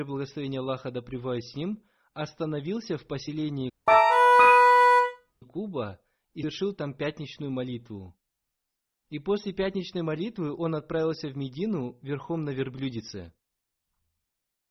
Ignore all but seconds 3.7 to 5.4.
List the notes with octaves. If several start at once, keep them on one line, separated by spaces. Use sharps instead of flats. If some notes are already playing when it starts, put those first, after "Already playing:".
E5 A5 A#5 D6
B4
D#6